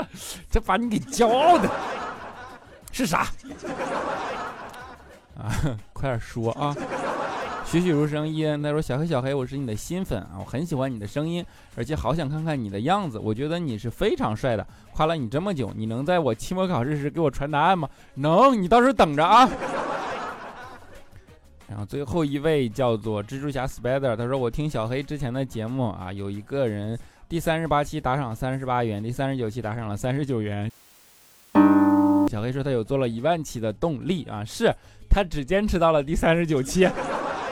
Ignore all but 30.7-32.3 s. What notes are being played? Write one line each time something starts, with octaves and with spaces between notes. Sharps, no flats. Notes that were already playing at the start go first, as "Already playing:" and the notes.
G2 D4 D#4